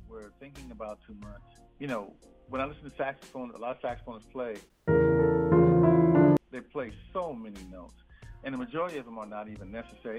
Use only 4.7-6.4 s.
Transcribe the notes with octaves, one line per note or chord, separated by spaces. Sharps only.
E2 C#3 E3 A#4
A4
E2 C#3 F3 F4
E4
D3 F3 D4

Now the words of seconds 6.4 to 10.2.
They play so many notes, and the majority of them are not even necessary.